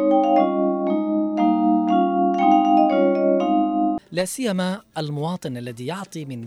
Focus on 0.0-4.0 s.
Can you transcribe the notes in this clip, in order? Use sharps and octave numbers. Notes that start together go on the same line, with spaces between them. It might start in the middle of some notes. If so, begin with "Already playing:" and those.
Already playing: G#3 C4 D#4 C#5
G5
F5
G3 C#4 F4 D#5
G#3 D#4
G3 A#3 D#4 F5
G3 C#4 F4 F5
F5
G#3 C4 D#4 G5
F5
F5
D#5
G3 C#4 F4 C#5
D#5
G#3 C4 D#4 F5